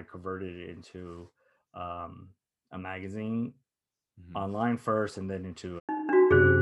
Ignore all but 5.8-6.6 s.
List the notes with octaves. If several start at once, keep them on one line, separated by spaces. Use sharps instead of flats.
D#4
D4 F#4
F#2 C3 G#4 C5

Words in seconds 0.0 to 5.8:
of converted it into um, a magazine Mm-hmm. online first, and then into